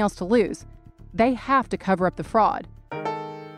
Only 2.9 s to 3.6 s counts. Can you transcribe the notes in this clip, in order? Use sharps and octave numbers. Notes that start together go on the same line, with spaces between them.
D#3 G#3 A#4
A4